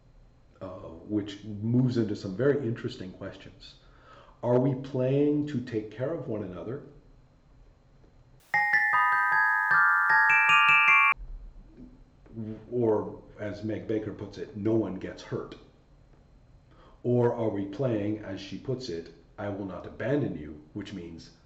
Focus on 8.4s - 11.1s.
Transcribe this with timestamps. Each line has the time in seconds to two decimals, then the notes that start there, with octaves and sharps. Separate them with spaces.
8.54 G#5 A#6 C7
8.73 A6 B6
8.93 B5 D#6 G6
9.12 G6
9.32 A5 G#6
9.71 D6 F6 G6 A6
10.10 A5 G#6 A#6
10.30 D7 E7
10.49 D6 F6 D#7 F7
10.69 D7 E7
10.88 C#6 C7 D7